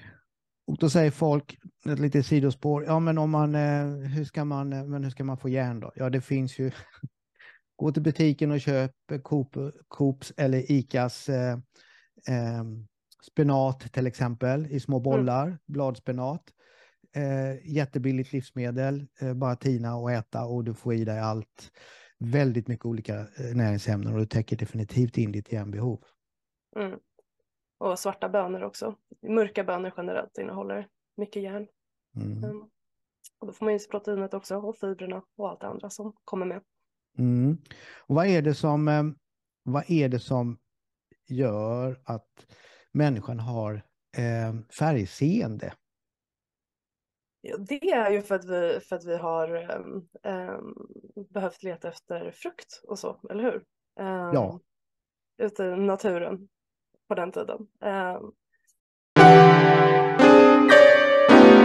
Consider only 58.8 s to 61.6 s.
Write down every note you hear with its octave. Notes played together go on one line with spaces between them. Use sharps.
D3 E3 G4 F#5
C4 D4 G#4
C#5 D5 D6 G6 A#6 B6
A3 B3 C#4 D#4 F4 G4